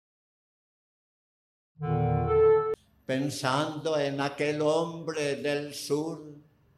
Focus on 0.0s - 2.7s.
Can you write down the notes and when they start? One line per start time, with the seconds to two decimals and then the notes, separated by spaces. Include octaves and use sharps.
1.78 E2 A#2 D3 D#3
2.27 A4